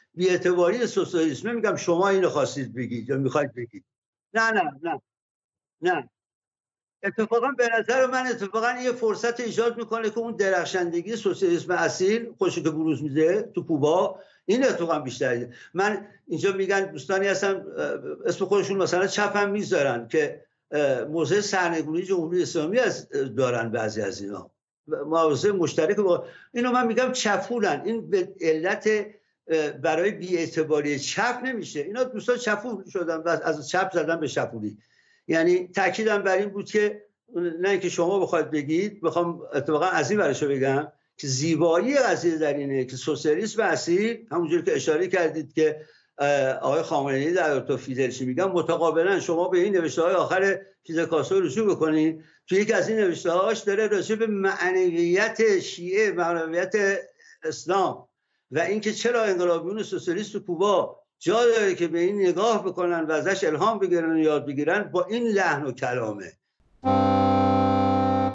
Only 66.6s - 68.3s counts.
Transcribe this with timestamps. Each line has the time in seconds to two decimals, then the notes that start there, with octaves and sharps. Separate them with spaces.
66.85 G2 C4